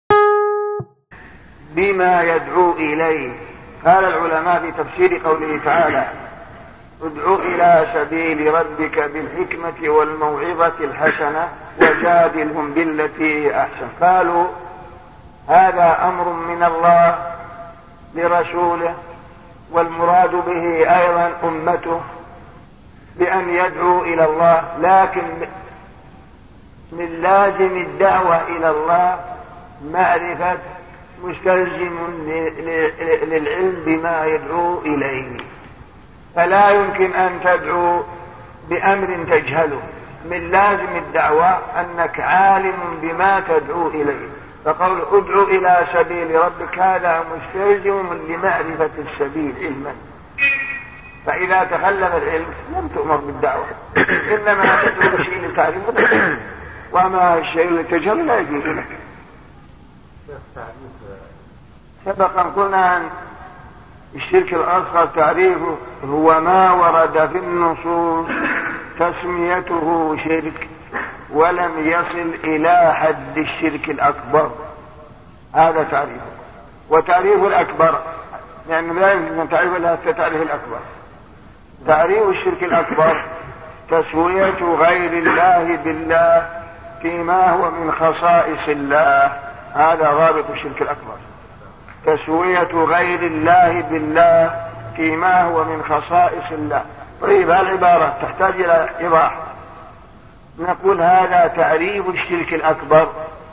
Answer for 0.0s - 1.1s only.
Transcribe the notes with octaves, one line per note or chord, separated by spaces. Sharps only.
G#4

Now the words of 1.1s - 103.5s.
بما يدعو إليه. قال العلماء في تفسير قوله تعالى ادع إلى سبيل ربك بالحكمة والموعظة الحسنة وجادلهم بالتي أحسن. قالوا هذا أمر من الله لرسوله والمراد به أيضا أمته بأن يدعو إلى الله لكن من لازم الدعوة إلى الله معرفة مستلزم للعلم بما يدعو إليه. فلا يمكن أن تدعو بأمر تجهله. من لازم الدعوة أنك عالم بما تدعو إليه. فقول ادعو إلى سبيل ربك هذا مستلزم لمعرفة السبيل علما. فإذا تخلف العلم لم تؤمر بالدعوة. إنما تدعو الشيء لتعريفه وما الشيء للتجهل لا يجوز. لك سبق أن قلنا عن الشرك الأصغر تعريفه هو ما ورد في النصوص تسميته شرك ولم يصل إلى حد الشرك الأكبر. هذا تعريفه. وتعريف الأكبر لأنه لا يمكن أن تعرف إلا تعريف الأكبر. تعريف الشرك الأكبر تسوية غير الله بالله فيما هو من خصائص الله. هذا رابط الشرك الأكبر. تسوية غير الله بالله فيما هو من خصائص الله. طيب هالعبارة تحتاج إلى إيضاح؟ نقول هذا تعريف الشرك الأكبر.